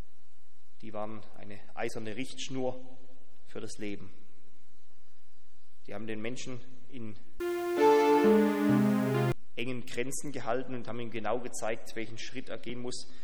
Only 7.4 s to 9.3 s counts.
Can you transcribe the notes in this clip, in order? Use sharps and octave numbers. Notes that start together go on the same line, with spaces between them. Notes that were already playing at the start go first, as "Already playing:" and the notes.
Already playing: F4
D4 A4
G#3
C3
F4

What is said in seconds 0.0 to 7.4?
Die waren eine eiserne Richtschnur für das Leben. Die haben den Menschen in